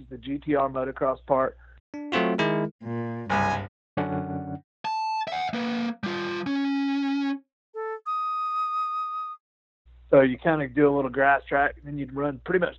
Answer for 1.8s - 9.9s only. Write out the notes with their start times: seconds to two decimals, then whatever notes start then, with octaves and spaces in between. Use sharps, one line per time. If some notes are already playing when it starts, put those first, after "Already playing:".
1.94 D4
2.12 F#3 A3 C4 F4 F#4
2.38 D#3 G#3 E4 G#4 A#4
2.84 A#2
3.30 F#1 C2 G2 G#5
3.97 F#2 D3 C#4 D4 F#5
4.85 A5
5.28 E5 F#5
5.54 A#3 B4
6.04 G3 F4
6.46 C#4
7.74 A4
8.06 D#6